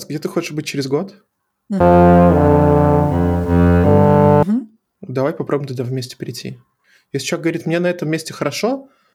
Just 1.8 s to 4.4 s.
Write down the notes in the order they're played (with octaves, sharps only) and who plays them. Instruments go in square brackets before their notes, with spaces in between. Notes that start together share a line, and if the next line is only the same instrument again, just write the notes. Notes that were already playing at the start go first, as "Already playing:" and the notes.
Already playing: [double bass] F2 [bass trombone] F3
[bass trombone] D3
[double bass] F2
F2
[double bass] G2 [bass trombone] D3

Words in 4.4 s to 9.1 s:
Давай попробуем туда вместе перейти. Если человек говорит, мне на этом месте хорошо,